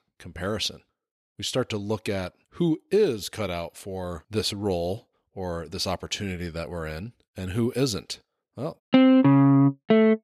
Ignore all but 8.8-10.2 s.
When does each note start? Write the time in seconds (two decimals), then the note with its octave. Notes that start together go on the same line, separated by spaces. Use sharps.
8.94 C4
9.24 C#3
9.90 A3